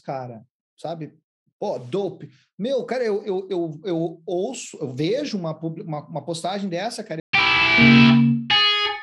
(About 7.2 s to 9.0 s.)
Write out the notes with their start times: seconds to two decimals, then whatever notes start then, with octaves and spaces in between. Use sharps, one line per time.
7.35 E4 G4
7.78 C#3 A#3
8.51 G#4 A6 C#7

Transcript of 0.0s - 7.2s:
cara, sabe? Pô, dope. Meu, cara, eu, eu, eu, eu ouço, eu vejo uma, uma, uma postagem dessa, cara,